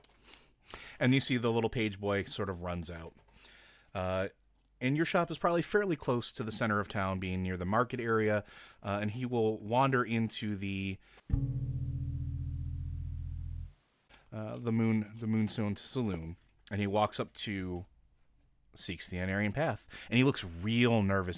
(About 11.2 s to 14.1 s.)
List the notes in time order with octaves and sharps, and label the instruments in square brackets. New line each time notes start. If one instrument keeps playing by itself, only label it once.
[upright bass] E1 C#3